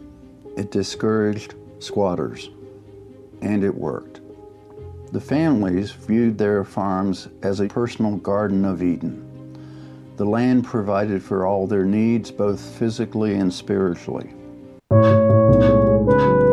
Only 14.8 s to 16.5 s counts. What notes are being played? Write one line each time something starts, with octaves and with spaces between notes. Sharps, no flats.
A2 C#5
A2
A2
B1
G#3
G#3
C#3 B4
F#3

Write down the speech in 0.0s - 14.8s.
It discouraged squatters, and it worked. The families viewed their farms as a personal Garden of Eden. The land provided for all their needs, both physically and spiritually.